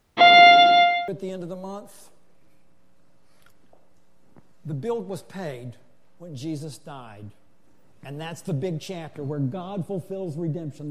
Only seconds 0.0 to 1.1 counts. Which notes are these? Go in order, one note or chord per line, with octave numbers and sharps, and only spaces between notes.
F5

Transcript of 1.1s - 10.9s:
at the end of the month. The bill was paid when Jesus died. And that's the big chapter where God fulfills redemption.